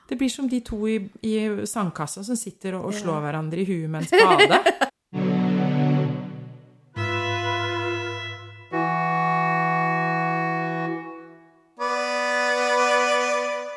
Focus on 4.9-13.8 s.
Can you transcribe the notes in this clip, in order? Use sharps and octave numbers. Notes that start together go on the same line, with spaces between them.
B2 D3 F#3
G#2 F4 B4 E5
E3 F#4
B3 D5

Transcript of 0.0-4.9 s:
Det blir som de to i, i sandkassa som sitter og, og slår hverandre i huet med en spade.